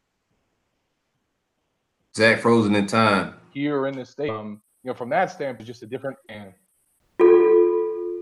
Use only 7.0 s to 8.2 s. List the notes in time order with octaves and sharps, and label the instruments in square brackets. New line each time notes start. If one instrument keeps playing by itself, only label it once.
[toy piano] F4 A4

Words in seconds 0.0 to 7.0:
Zach frozen in time. Here in the state, um, you know, from that standpoint, it's just a different. And